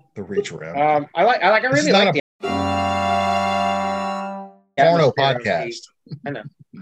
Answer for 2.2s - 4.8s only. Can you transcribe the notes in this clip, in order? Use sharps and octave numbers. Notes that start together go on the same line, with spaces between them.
F#1 G3 F#4 G4 F5 E6 F6